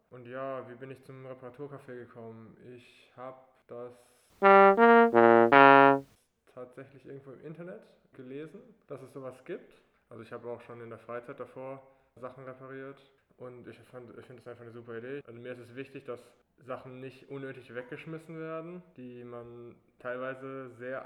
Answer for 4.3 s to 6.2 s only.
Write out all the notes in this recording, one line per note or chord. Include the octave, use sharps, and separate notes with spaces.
G3
A#3
A#2
C#3